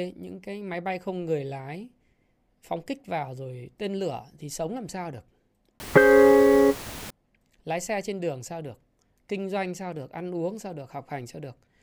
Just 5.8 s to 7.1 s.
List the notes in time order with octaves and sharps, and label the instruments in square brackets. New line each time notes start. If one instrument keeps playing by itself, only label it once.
[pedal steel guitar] C#4 G#4 C5 G6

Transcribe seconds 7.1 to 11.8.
Lái xe trên đường sao được kinh doanh sao được ăn uống sao được học hành sao được.